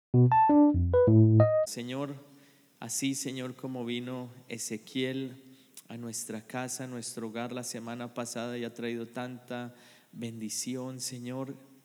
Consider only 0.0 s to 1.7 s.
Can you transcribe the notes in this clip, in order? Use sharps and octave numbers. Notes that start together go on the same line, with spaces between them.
B2
A5
D4
F2
B4
A2
D#5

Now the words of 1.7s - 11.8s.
Señor, así, Señor, como vino Ezequiel a nuestra casa, a nuestro hogar la semana pasada y ha traído tanta bendición, Señor,